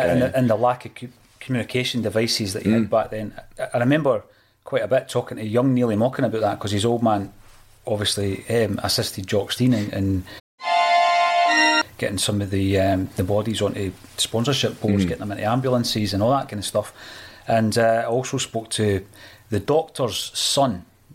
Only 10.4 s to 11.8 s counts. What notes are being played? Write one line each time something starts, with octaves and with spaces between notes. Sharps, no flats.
D#5 F5 F#5 A5 C6
D#4 F6 A#6 B6